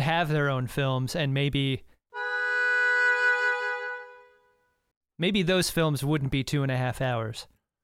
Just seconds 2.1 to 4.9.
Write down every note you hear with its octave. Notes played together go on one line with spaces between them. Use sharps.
G#4 B4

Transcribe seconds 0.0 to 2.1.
have their own films, and maybe